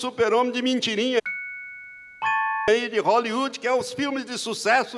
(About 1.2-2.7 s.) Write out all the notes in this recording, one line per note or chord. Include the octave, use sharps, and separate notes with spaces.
F#6 C#7
A5 C6 C#6 G#6 A6 D#7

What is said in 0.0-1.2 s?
super-homem de mentirinha